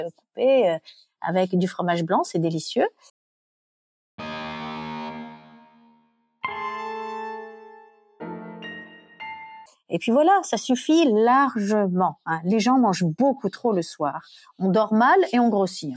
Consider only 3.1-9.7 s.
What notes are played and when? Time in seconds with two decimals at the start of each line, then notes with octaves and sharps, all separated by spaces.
4.19 A#3 D#5
6.45 A3 G#4 A4 A5 C6
8.20 F3 A3 D#4 A#4
8.62 A#6 F7
9.20 A5 C7 F7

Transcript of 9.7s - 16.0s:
Et puis voilà, ça suffit largement. Hein. Les gens mangent beaucoup trop le soir. On dort mal et on grossit.